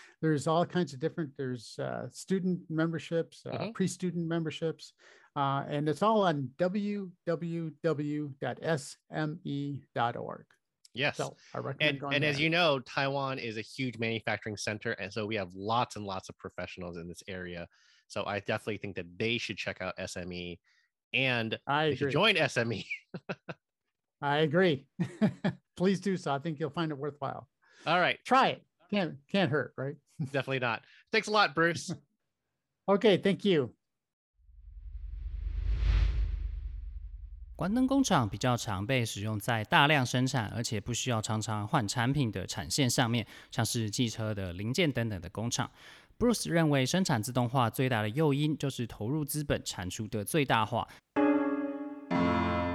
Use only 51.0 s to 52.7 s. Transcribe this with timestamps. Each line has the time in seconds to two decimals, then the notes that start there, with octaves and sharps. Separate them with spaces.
51.16 C#4 D4 G#4
52.11 F2 A2